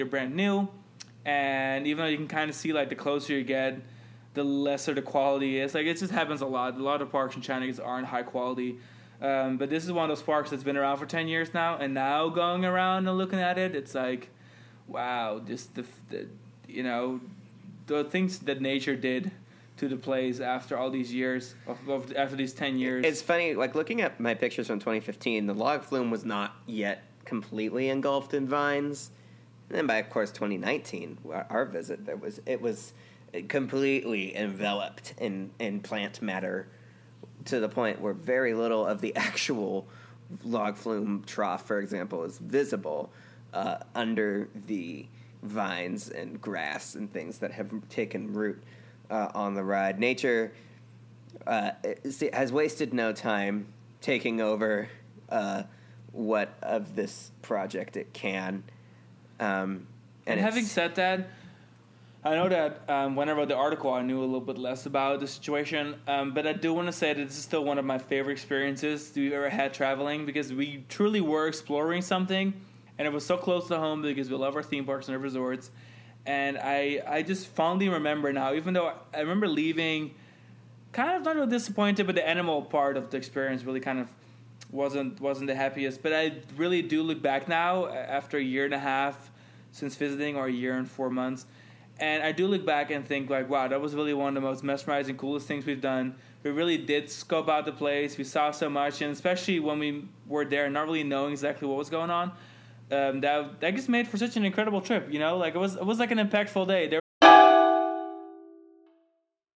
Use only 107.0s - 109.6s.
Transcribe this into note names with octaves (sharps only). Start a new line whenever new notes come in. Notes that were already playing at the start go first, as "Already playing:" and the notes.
E4 G4 F#5 G#5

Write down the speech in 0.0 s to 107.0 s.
brand new, and even though you can kind of see like the closer you get, the lesser the quality is. Like it just happens a lot. A lot of parks in China aren't high quality. Um, but this is one of those parks that's been around for ten years now, and now going around and looking at it, it's like, wow, just the, the you know, the things that nature did to the place after all these years, of, of, after these ten years. It's funny, like looking at my pictures from 2015, the log flume was not yet completely engulfed in vines. And then by of course 2019, our, our visit, there was it was completely enveloped in in plant matter to the point where very little of the actual log flume trough, for example, is visible uh, under the vines and grass and things that have taken root uh, on the ride. Nature uh, has wasted no time taking over uh, what of this project it can. Um, And, and having said that, I know that um, when I wrote the article, I knew a little bit less about the situation, um, but I do want to say that this is still one of my favorite experiences we've ever had traveling because we truly were exploring something, and it was so close to home because we love our theme parks and our resorts. And I, I just fondly remember now, even though I remember leaving kind of not really disappointed, but the animal part of the experience really kind of wasn't wasn't the happiest. But I really do look back now after a year and a half since visiting, or a year and four months, and I do look back and think like, wow, that was really one of the most mesmerizing, coolest things we've done. We really did scope out the place. We saw so much, and especially when we were there, not really knowing exactly what was going on. Um, that that just made for such an incredible trip, you know. Like it was, it was like an impactful day. There